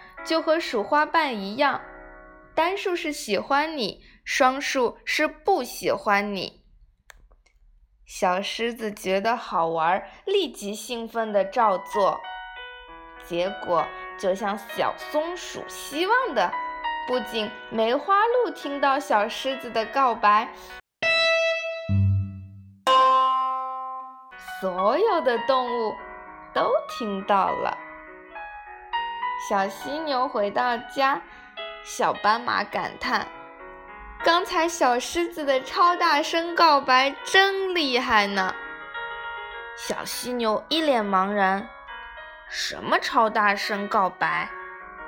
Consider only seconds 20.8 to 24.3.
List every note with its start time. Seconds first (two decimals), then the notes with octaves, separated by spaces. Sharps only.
21.03 E5
21.89 G2
22.87 C4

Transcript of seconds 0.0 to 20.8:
就和数花瓣一样，单数是喜欢你，双数是不喜欢你。小狮子觉得好玩，立即兴奋地照做。结果就像小松鼠希望的，不仅梅花鹿听到小狮子的告白，